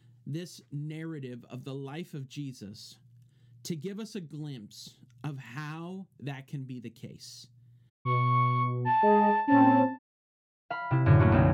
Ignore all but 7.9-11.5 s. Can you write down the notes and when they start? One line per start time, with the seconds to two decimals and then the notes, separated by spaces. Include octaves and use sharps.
8.05 B2 C#6
8.85 A5
9.02 G#3 G#4 D#5
9.47 A#2 C4 C#4 A5
10.70 F5 B5
10.91 C3 E4
11.06 F#2 A2 D3
11.19 A3 A#3 C#4 D4 F#4
11.32 B1 C4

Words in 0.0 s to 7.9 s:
this narrative of the life of Jesus to give us a glimpse of how that can be the case.